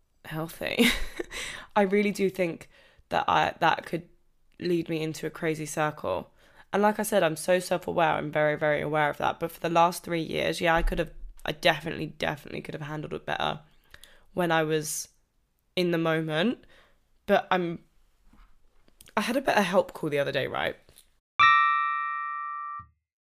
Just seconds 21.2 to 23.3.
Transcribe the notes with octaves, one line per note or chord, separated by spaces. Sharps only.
D6 E6 A#6